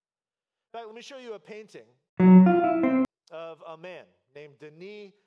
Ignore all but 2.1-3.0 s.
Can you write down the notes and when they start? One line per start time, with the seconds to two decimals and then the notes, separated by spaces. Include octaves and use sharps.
2.20 F#3
2.46 F4
2.64 E4
2.83 C4